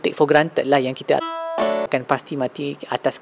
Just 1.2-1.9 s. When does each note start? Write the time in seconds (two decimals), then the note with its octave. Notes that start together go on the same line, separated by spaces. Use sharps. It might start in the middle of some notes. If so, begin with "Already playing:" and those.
Already playing: E4
1.58 F#3 A3 D4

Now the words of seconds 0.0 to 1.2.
take for granted lah yang kita